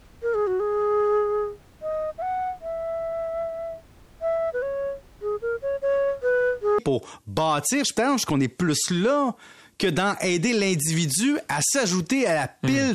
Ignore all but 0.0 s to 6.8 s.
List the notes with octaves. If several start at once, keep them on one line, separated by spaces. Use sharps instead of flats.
A#4
G#4
F#4
G#4
D#5
E5
F#5
E5
E5
B4
C#5
G#4
A#4
C#5
C#5
B4
G#4